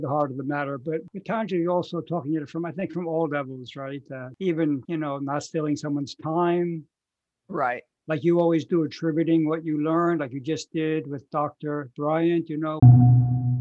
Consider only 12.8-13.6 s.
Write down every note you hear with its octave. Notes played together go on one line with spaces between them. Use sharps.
B2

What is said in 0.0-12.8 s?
the heart of the matter. But Patanjali also talking it from I think from all levels, right? Uh, even you know not stealing someone's time, right? Like you always do, attributing what you learned, like you just did with Dr. Bryant. You know